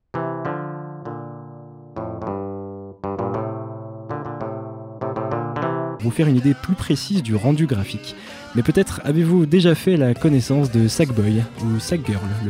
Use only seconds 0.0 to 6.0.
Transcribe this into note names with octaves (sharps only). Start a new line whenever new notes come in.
C3 E3
D3 F3
A#2 D3
F2 A2
A2
G2
G2
G2 A#2
A2 C3
A#2 D3
A#2 D3
A2 C3
A2 C3
A2 C3
A#2 D3
D3
C3 E3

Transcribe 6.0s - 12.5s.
vous faire une idée plus précise du rendu graphique. Mais peut-être avez-vous déjà fait la connaissance de Sackboy ou Sackgirl, le